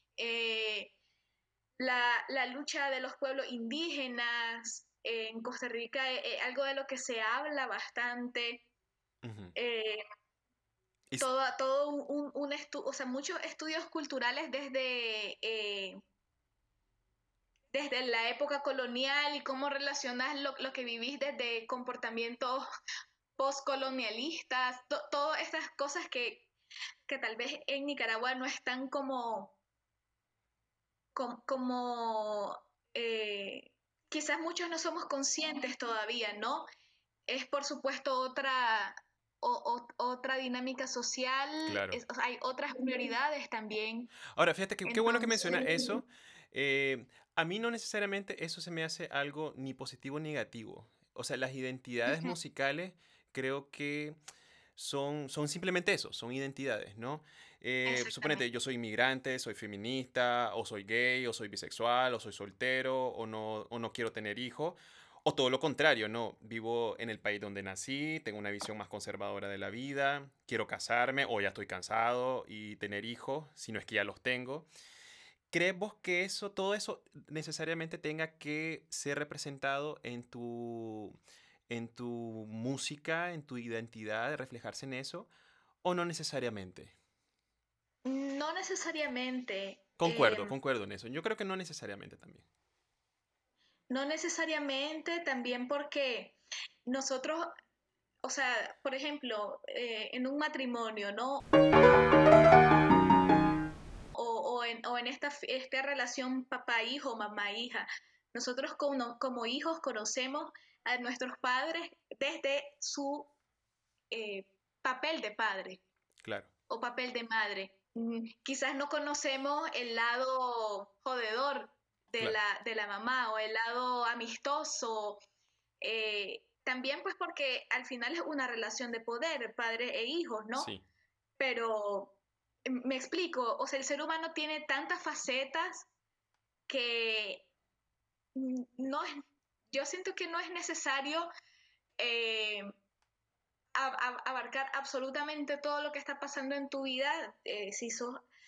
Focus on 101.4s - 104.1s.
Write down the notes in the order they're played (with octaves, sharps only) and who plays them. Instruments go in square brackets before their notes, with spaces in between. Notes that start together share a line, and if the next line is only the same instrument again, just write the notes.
[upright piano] D#3 C#5
D#2 C#5
B4
D#2
D#3 C#5
D#5
D#2 E5
E5
D#2 F#5
D#3 G#5
F#2 A#5
F#2 A#5
D#3 G#5